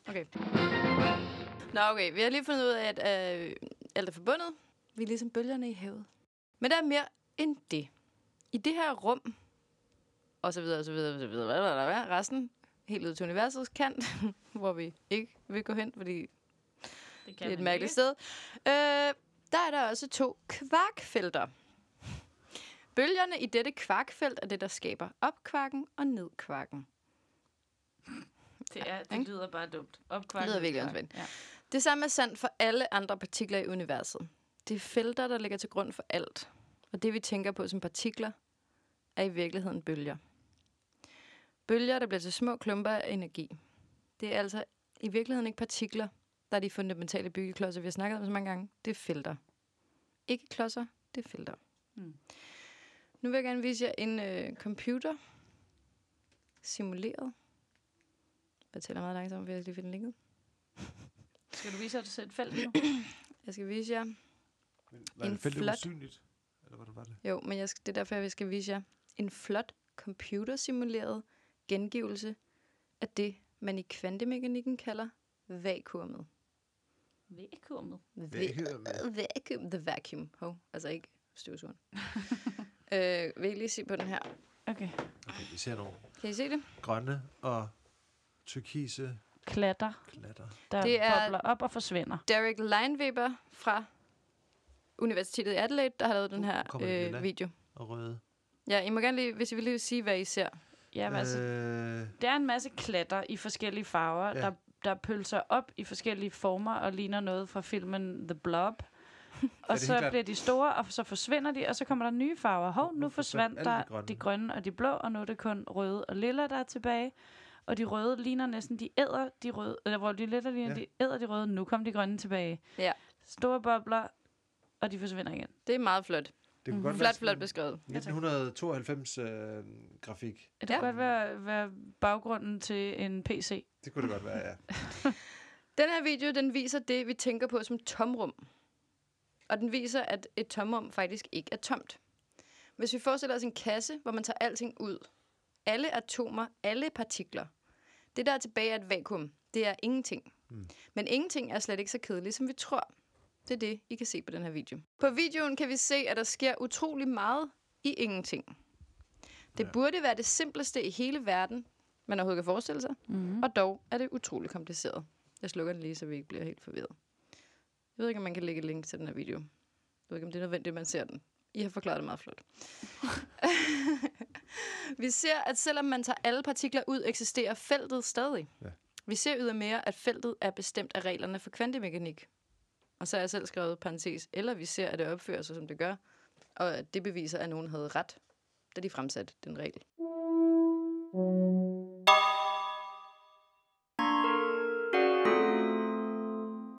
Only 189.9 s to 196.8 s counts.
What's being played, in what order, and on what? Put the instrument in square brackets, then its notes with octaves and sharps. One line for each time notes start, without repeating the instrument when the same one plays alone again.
[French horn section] E4
F#3
[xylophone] D#5 G5 B5 D6 D#6
[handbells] A#3 D4 A#5 C6 C#6 G#6
A4 A#4
C#4 F#4 G#4 D5 F5 F#5
A3 C4 F4 A4 D#6